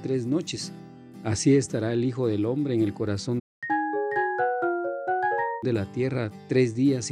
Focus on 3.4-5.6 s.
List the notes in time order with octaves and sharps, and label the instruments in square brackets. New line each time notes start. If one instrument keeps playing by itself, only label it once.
[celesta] A#6
D#4 G#5 G#6
G#4 C#5
A#6
F#4 G#5 G#6
B4 F#5 F#6
F4 F5 F6
A#4 C#5
F#4 F#5 F#6
G#5 G#6
A#4 C#5
A#5 A#6